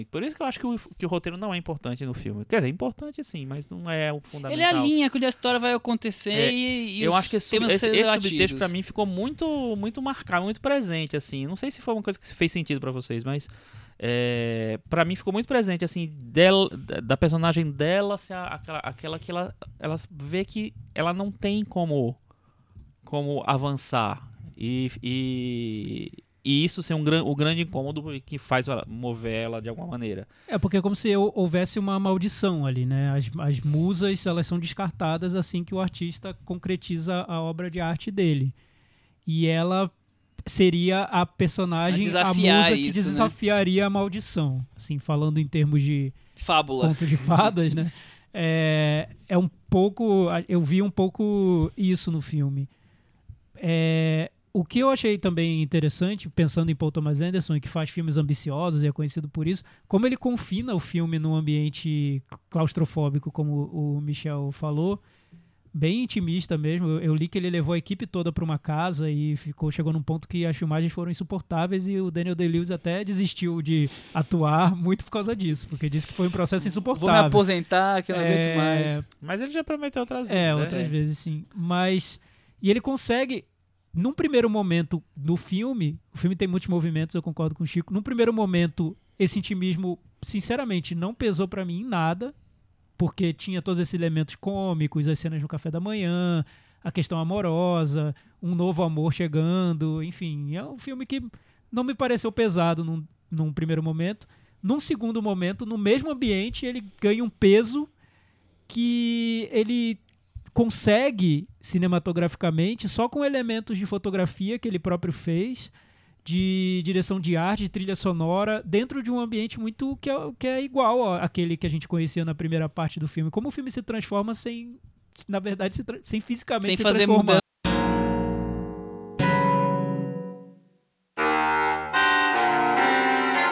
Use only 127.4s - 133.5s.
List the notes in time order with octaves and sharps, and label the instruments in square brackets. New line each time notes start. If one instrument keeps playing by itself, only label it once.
[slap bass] A#1 [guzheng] G#2 F#3 A#3
[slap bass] C#3 E3 G3 [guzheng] F#3 B4
[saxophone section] D#2
D4 D#4 F#4 G4 C5 F#5
A#2 D3
F#2 D3 G3 C4
F#2 F#3 D4 F4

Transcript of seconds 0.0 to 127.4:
Por isso que eu acho que o, que o roteiro não é importante no filme. Quer dizer, é importante sim, mas não é o fundamental. Ele alinha com onde a história vai acontecer É, e, e eu acho que esse, esse, esse subtexto pra mim ficou muito muito marcado, muito presente assim. Não sei se foi uma coisa que fez sentido pra vocês, mas é, para mim ficou muito presente assim dela, da- personagem dela ser a- aquela, aquela que ela ela vê que ela não tem como como avançar e, e, e isso ser um gran, o grande incômodo que faz mover ela de alguma maneira. É porque é como se hou- houvesse uma maldição ali, né? As, as musas, elas são descartadas assim que o artista concretiza a obra de arte dele. E ela seria a personagem, A a, musa que isso, né? desafiaria a maldição. Assim, falando em termos de Fábula. conto de fadas, né? É, é um pouco. Eu vi um pouco isso no filme. É, o que eu achei também interessante, pensando em Paul Thomas Anderson, que faz filmes ambiciosos e é conhecido por isso, como ele confina o filme num ambiente claustrofóbico, como o Michel falou, bem intimista mesmo. Eu, eu li que ele levou a equipe toda para uma casa e ficou chegou num ponto que as filmagens foram insuportáveis e o Daniel Day-Lewis até desistiu de atuar muito por causa disso, porque disse que foi um processo Vou me insuportável. aposentar, que eu não aguento É, mais. Mas ele já prometeu outras vezes. É, outras É. vezes sim. Mas. E ele consegue. Num primeiro momento no filme, o filme tem muitos movimentos, eu concordo com o Chico. Num primeiro momento, esse intimismo, sinceramente, não pesou pra mim em nada, porque tinha todos esses elementos cômicos, as cenas no café da manhã, a questão amorosa, um novo amor chegando, enfim. É um filme que não me pareceu pesado num, num primeiro momento. Num segundo momento, no mesmo ambiente, ele ganha um peso que ele consegue cinematograficamente só com elementos de fotografia que ele próprio fez, de direção de arte, de trilha sonora, dentro de um ambiente muito que é, que é igual àquele que a gente conhecia na primeira parte do filme. Como o filme se transforma sem, na verdade, se sem fisicamente Sem se fazer transformar, né?